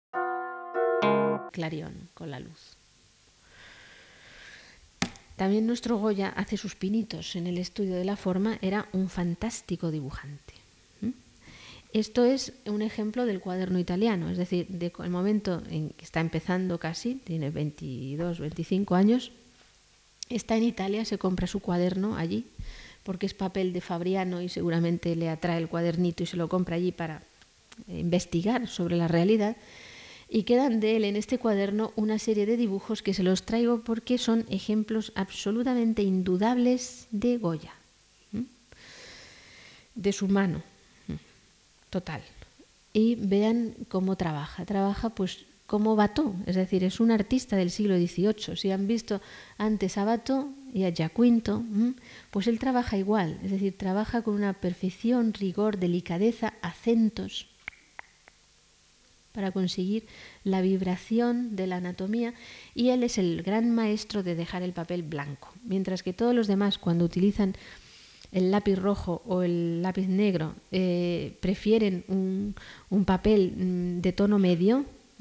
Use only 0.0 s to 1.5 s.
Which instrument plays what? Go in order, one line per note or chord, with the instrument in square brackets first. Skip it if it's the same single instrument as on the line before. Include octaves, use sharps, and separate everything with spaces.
[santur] B3 F4 F5
[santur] F4 F#4 E5 [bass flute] A#4
[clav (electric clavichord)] C#2 G#3 [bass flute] A#4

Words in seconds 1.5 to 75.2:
clarión, con la luz. También nuestro Goya hace sus pinitos en el estudio de la forma, era un fantástico dibujante. Esto es un ejemplo del cuaderno italiano, es decir, del momento en que está empezando casi, tiene 22, 25 años, Está en Italia, se compra su cuaderno allí, porque es papel de Fabriano y seguramente le atrae el cuadernito y se lo compra allí para investigar sobre la realidad. Y quedan de él en este cuaderno una serie de dibujos que se los traigo porque son ejemplos absolutamente indudables de Goya, de su mano, total. Y vean cómo trabaja. Trabaja pues como Bato, es decir, es un artista del siglo XVIII. Si han visto antes a Bato y a Jaquinto, pues él trabaja igual, es decir, trabaja con una perfección, rigor, delicadeza, acentos, para conseguir la vibración de la anatomía y él es el gran maestro de dejar el papel blanco, mientras que todos los demás cuando utilizan el lápiz rojo o el lápiz negro eh, prefieren un, un papel mm, de tono medio,